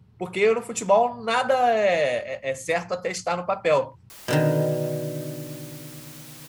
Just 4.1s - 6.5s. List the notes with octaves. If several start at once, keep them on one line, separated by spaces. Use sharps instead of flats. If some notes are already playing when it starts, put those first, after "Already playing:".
B2 D3 D#3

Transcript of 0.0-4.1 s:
porque no futebol nada é, é, é, certo até estar no papel.